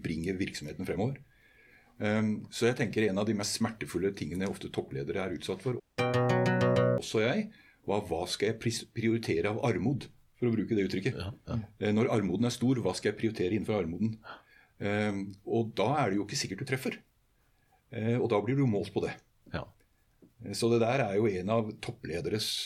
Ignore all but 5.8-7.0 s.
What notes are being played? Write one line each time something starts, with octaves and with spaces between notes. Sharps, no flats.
B2 G5
B2
F#3
F#3
B2
B2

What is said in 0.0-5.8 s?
bringer virksomheten fremover. Um, så jeg tenker en av de mest smertefulle tingene ofte toppledere er utsatt for,